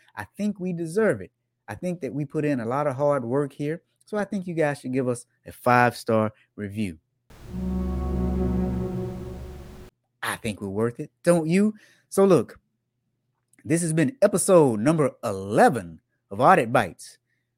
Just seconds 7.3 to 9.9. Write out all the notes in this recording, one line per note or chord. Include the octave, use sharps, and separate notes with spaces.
C#2 B2 F#3